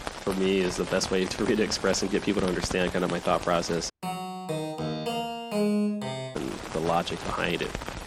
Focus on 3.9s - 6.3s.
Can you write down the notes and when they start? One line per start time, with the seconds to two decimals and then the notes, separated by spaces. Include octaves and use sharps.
4.03 F#3
4.49 D#3
4.78 D#2
5.06 A#3
5.52 G#3
6.02 C3